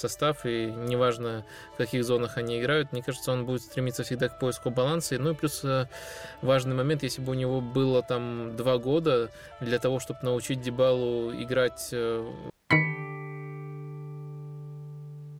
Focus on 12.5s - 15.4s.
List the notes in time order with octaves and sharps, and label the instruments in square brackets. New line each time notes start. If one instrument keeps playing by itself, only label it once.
[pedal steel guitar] D3 G4 [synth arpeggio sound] D#3 B5 [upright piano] B6 C#7